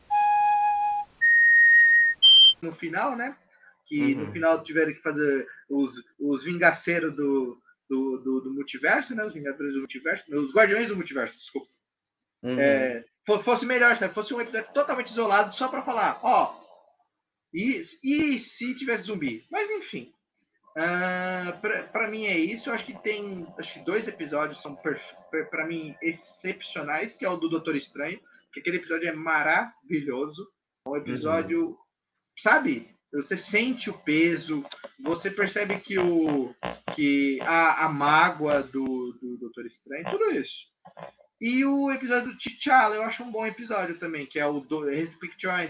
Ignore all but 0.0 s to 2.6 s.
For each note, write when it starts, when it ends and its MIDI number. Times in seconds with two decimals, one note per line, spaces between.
0.11 1.00 80
1.22 2.10 94
2.23 2.49 103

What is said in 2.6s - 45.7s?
no final, né? Que uhum. no final tiveram que fazer os, os vingaceiros do, do, do, do, multiverso, né? Os Vingadores do Multiverso, os Guardiões do Multiverso, desculpa. Uhum. É, fosse melhor, sabe? Fosse um episódio totalmente isolado só para falar, ó, e, e se tivesse zumbi? Mas enfim. Uh, para mim é isso. Eu acho que tem. Acho que dois episódios são para mim excepcionais, que é o do Doutor Estranho, que aquele episódio é maravilhoso. É um episódio, uhum. sabe? Você sente o peso, você percebe que o que a, a mágoa do, do Doutor Estranho, tudo isso. E o episódio do T'Challa eu acho um bom episódio também, que é o do, Respectful